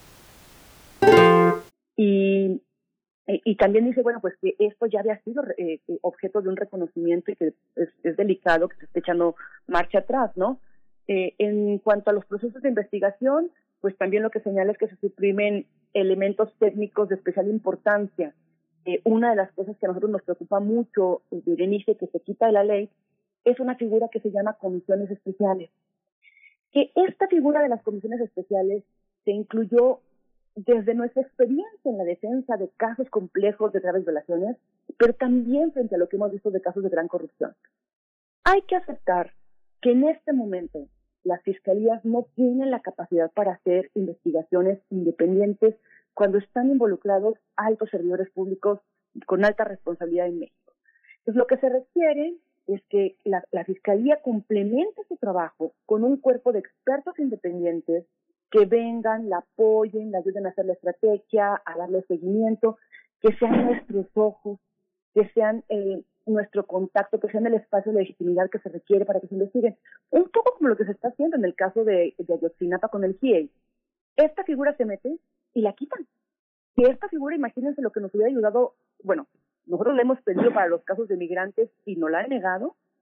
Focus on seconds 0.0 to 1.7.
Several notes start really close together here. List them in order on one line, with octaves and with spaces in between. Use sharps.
G4 A4 F4 F3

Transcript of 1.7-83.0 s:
Y, y también dice, bueno, pues que esto ya había sido eh, eh, objeto de un reconocimiento y que es, delicado que se esté echando marcha atrás, ¿no? Eh, en cuanto a los procesos de investigación, pues también lo que señala es que se suprimen elementos técnicos de especial importancia eh, una de las cosas que a nosotros nos preocupa mucho, eh, Berenice, que se quita de la ley, es una figura que se llama comisiones especiales. Que esta figura de las comisiones especiales se incluyó desde nuestra experiencia en la defensa de casos complejos de graves violaciones, pero también frente a lo que hemos visto de casos de gran corrupción. Hay que aceptar que en este momento las fiscalías no tienen la capacidad para hacer investigaciones independientes cuando están involucrados altos servidores públicos con alta responsabilidad en México. Entonces, lo que se requiere es que la, Fiscalía complemente su trabajo con un cuerpo de expertos independientes que vengan, la apoyen, la ayuden a hacer la estrategia, a darle seguimiento, que sean nuestros ojos, que sean eh, nuestro contacto, que sean el espacio de legitimidad que se requiere para que se investiguen. Un poco como lo que se está haciendo en el caso de, de Ayotzinapa con el GIEI. Esta figura se mete y la quitan. Que esta figura, imagínense lo que nos hubiera ayudado, bueno, nosotros le hemos pedido para los casos de migrantes y no la ha negado,